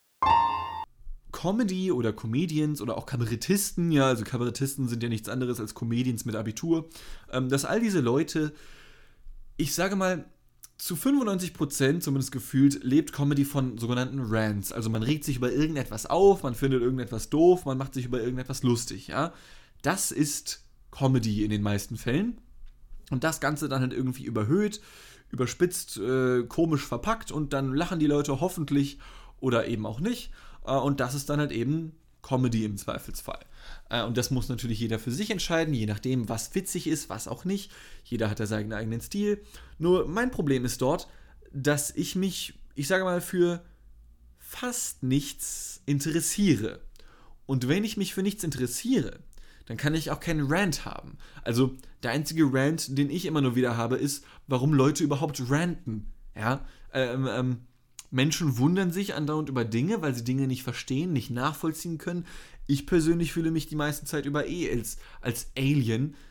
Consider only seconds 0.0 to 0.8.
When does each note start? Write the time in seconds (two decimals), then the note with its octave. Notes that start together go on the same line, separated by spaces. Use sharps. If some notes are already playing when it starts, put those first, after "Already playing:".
0.22 C6
0.26 A5
0.30 A#5